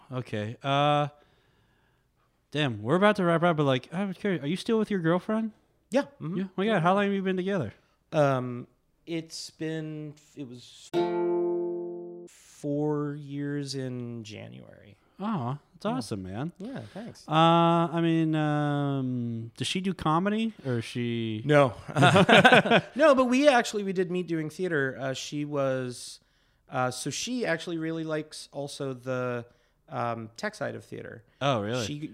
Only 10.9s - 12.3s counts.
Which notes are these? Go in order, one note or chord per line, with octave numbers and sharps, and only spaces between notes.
F3 A3 F4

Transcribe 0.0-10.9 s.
Okay. Uh. Damn. We're about to wrap up, but like, I'm curious. Are you still with your girlfriend? Yeah. mhm. Yeah. Oh my God. How long have you been together? Um, it's been it was